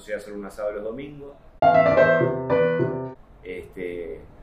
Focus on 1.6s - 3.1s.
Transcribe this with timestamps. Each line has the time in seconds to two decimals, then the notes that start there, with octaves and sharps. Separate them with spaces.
1.62 E2 F5
1.74 E5
1.86 D5
1.91 E2
1.97 C5 E5
2.20 C3
2.50 E2 B4 D5
2.79 C3